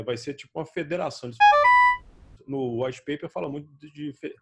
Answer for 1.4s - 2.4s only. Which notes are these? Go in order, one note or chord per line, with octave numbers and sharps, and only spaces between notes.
G#5
D5
B5